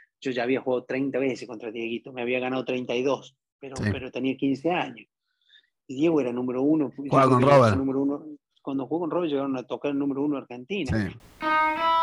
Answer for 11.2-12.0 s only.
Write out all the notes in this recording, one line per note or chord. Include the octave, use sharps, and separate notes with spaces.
D#4
E4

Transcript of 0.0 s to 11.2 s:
yo ya había jugado 30 veces contra Dieguito, me había ganado 32, pero, pero tenía 15 años. Y Diego era número uno. Jugaba con Robert. Número uno, cuando jugó con Robert llegaron a tocar el número uno Argentina.